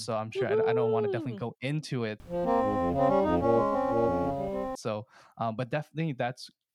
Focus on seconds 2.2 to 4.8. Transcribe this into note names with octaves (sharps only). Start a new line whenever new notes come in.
F3
A#3 C4
G#2
F2
C#3
C4
G3 C#4
F2 D#4
A#2 C#4
G#3
C4
A#2
F2
C#3
G3
C4